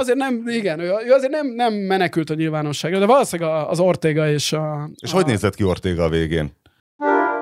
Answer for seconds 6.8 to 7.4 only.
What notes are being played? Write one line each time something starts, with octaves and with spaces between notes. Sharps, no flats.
D4 E4 F4 G4 A#4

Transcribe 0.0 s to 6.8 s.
azért nem, igen, ő, ő azért nem, nem menekült a nyilvánosságra, de valószínűleg az Ortega és a... És a, hogy nézett ki Ortega a végén?